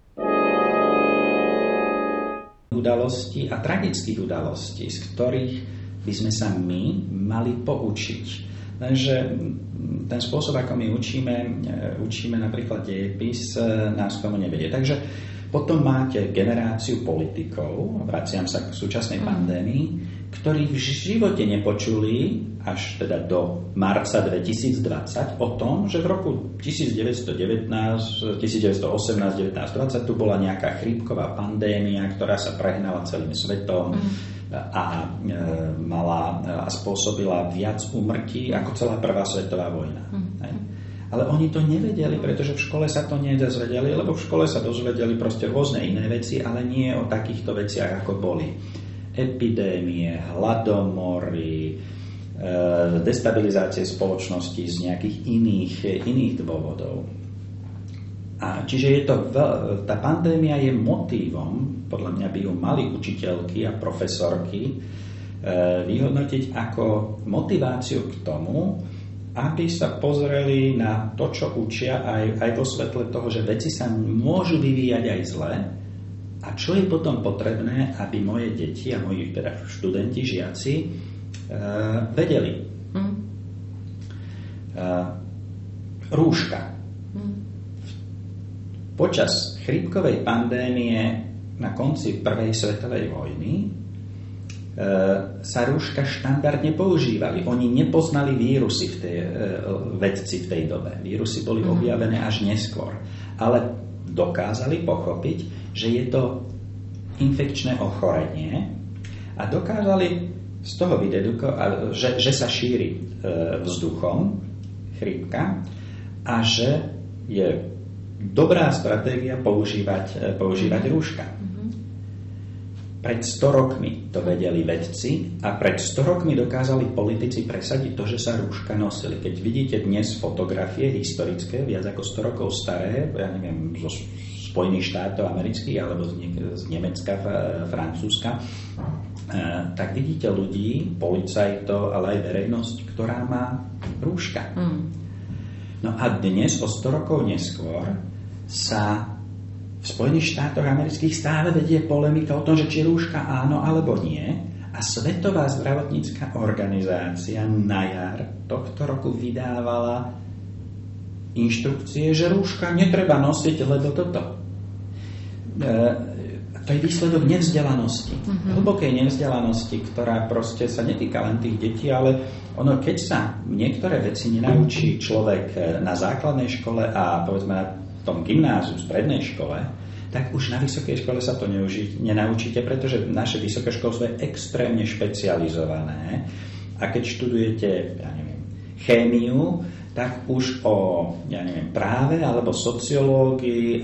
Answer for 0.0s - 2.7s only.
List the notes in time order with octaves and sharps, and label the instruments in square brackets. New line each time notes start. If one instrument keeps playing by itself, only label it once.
[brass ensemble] G1 D2 A2 G#4 D#5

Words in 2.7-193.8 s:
udalostí a tragických udalostí, z ktorých by sme sa my mali poučiť. Takže ten spôsob, ako my učíme, e, učíme napríklad dejepis, e, nás tomu nevedie. Takže potom máte generáciu politikov, vraciam sa k súčasnej mm. pandémii, ktorí v živote nepočuli až teda do marca 2020 o tom, že v roku 1919, 1918, 1920 tu bola nejaká chrípková pandémia, ktorá sa prehnala celým svetom. Mm a e, mala a spôsobila viac úmrtí ako celá prvá svetová vojna. Mm. Ale oni to nevedeli, pretože v škole sa to nedozvedeli, lebo v škole sa dozvedeli proste rôzne iné veci, ale nie o takýchto veciach, ako boli epidémie, hladomory, e, destabilizácie spoločnosti z nejakých iných, iných dôvodov. A čiže je to, tá pandémia je motívom, podľa mňa by ju mali učiteľky a profesorky e, vyhodnotiť ako motiváciu k tomu, aby sa pozreli na to, čo učia aj, aj vo svetle toho, že veci sa môžu vyvíjať aj zle a čo je potom potrebné, aby moje deti a moji teda študenti, žiaci e, vedeli. Mm. E, rúška Počas chrípkovej pandémie na konci prvej svetovej vojny e, sa rúška štandardne používali. Oni nepoznali vírusy v tej, e, vedci v tej dobe. Vírusy boli mhm. objavené až neskôr. Ale dokázali pochopiť, že je to infekčné ochorenie a dokázali z toho vydedukovať, že, že sa šíri e, vzduchom chrípka a že je dobrá stratégia používať, e, používať rúška. Pred 100 rokmi to vedeli vedci a pred 100 rokmi dokázali politici presadiť to, že sa rúška nosili. Keď vidíte dnes fotografie historické, viac ako 100 rokov staré, ja neviem, zo Spojených štátov amerických alebo z, z Nemecka, Francúzska, e, tak vidíte ľudí, policajtov, ale aj verejnosť, ktorá má rúška. Mm. No a dnes, o 100 rokov neskôr, sa v Spojených štátoch amerických stále vedie polemika o tom, že či rúška áno alebo nie. A Svetová zdravotnícká organizácia na jar tohto roku vydávala inštrukcie, že rúška netreba nosiť, lebo toto. E, to je výsledok nevzdelanosti. Uh-huh. Hlbokej nevzdelanosti, ktorá proste sa netýka len tých detí, ale ono, keď sa niektoré veci nenaučí človek na základnej škole a povedzme na tom gymnáziu, strednej škole, tak už na vysokej škole sa to neuži, nenaučíte, pretože naše vysoké školstvo je extrémne špecializované a keď študujete, ja neviem, chémiu, tak už o ja neviem, práve alebo sociológii